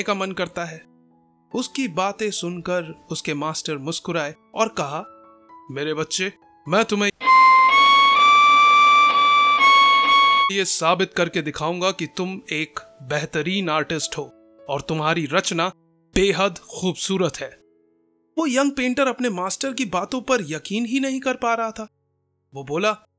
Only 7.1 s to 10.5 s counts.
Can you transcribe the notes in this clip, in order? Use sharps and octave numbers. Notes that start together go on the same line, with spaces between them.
C6
C#6
D6
D6
C#6
C#6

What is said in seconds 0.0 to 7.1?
का मन करता है। उसकी बातें सुनकर उसके मास्टर मुस्कुराए और कहा, मेरे बच्चे, मैं तुम्हें